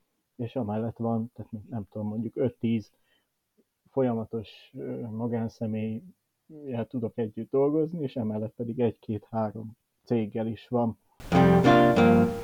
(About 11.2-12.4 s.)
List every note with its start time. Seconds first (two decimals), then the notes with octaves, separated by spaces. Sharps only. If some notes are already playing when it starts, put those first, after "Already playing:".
11.32 F2 C3 G3
11.64 C3 A#3 D4 F4
11.96 G2 F3 A#3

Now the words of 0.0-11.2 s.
és amellett van, tehát nem tudom, mondjuk 5-10 folyamatos magánszemélyel tudok együtt dolgozni, és emellett pedig egy-két-három céggel is van